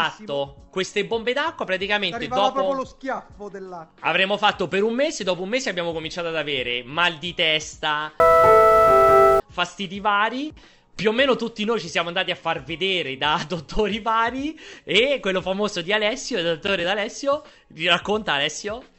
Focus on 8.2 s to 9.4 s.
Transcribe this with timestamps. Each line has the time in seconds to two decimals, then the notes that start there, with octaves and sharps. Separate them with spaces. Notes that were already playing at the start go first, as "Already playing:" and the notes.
Already playing: B4 E5
8.44 A4
8.88 G4
9.09 G4